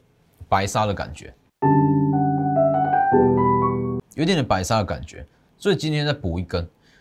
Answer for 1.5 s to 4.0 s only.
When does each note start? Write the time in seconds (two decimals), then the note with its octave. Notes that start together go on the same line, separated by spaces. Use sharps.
1.62 F#2 D3 G3 A5
2.13 F#5
2.38 F#5
2.56 E5
2.74 F#5
2.84 F#5
2.93 G5
3.11 E2 B2 G3 B3 A5
3.37 B5
3.62 C#6